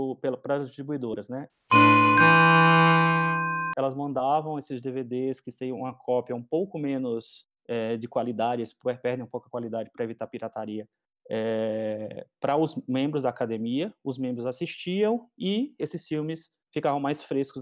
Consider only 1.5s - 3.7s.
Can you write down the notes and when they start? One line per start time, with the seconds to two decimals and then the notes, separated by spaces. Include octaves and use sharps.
1.71 A2 D4 B4 C6 D#7
2.18 E3 G6 D#7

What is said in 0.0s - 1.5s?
para as distribuidoras. Né?